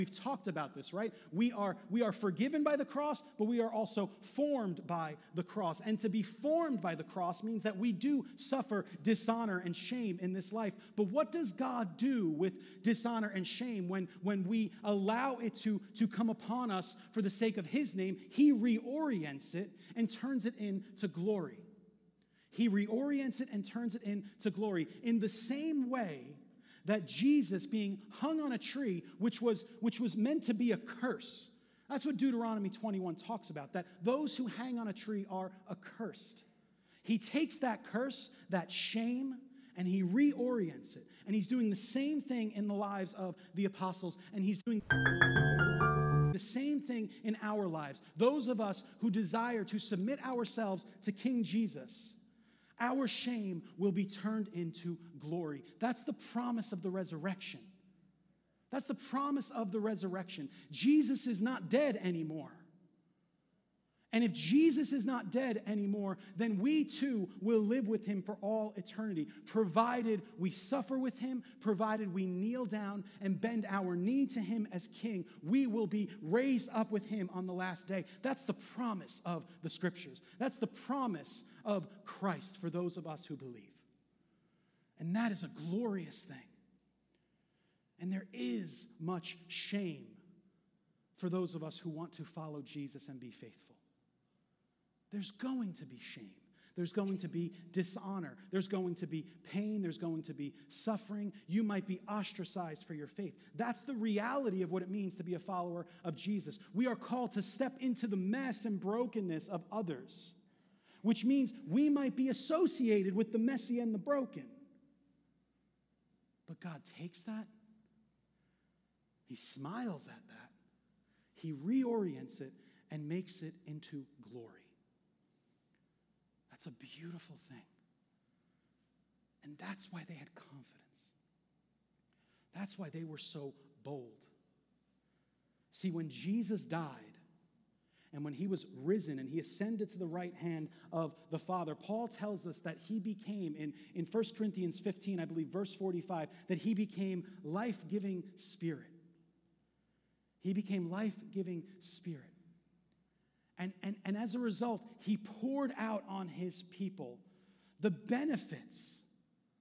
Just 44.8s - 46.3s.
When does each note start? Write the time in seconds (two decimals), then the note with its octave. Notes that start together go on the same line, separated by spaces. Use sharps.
44.90 C2 G6
45.06 F3 G#6
45.21 C2 G#6
45.36 D2 G6
45.51 F3
45.59 F6
45.66 D2
45.80 D2 D6
45.96 D2
46.12 D3